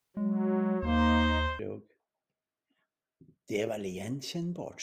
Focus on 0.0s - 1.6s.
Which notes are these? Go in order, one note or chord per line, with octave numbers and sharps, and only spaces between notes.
F#3 G#3
D#2 A#3 D#4 C5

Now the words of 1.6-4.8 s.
jeg òg. Det er veldig gjenkjennbart